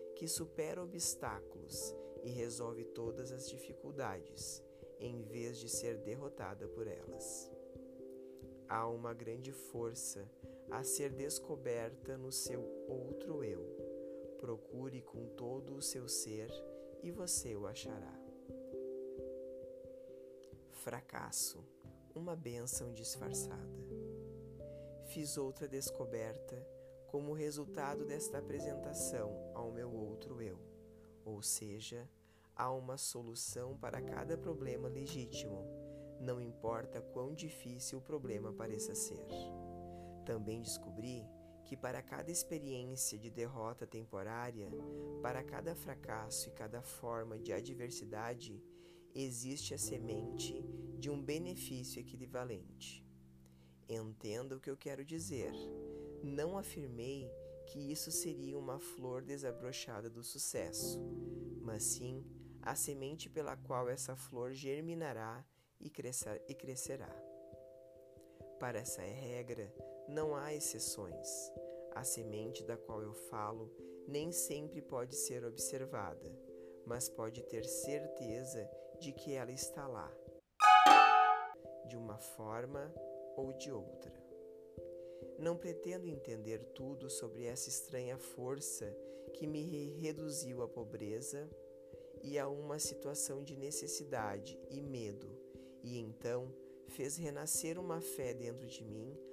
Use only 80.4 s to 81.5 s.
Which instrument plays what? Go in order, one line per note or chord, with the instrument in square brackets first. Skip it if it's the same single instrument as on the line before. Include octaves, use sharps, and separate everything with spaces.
[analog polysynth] F#5 G#5 D#6
[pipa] G4 A4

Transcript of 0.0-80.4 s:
que supera obstáculos e resolve todas as dificuldades, em vez de ser derrotada por elas. Há uma grande força a ser descoberta no seu outro eu. Procure com todo o seu ser e você o achará. Fracasso, uma bênção disfarçada. Fiz outra descoberta como resultado desta apresentação ao meu outro eu, ou seja, há uma solução para cada problema legítimo, não importa quão difícil o problema pareça ser. Também descobri que para cada experiência de derrota temporária, para cada fracasso e cada forma de adversidade, existe a semente de um benefício equivalente. Entenda o que eu quero dizer. Não afirmei que isso seria uma flor desabrochada do sucesso, mas sim a semente pela qual essa flor germinará e, e crescerá. Para essa regra, não há exceções. A semente da qual eu falo nem sempre pode ser observada, mas pode ter certeza de que ela está lá,